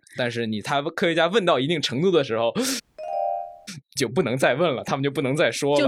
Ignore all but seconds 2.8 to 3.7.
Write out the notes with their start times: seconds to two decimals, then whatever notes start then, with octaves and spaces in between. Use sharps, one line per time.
2.99 D#5
3.03 F5
3.08 G5
3.13 D5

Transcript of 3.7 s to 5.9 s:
就不能再问了，他们就不能再说了。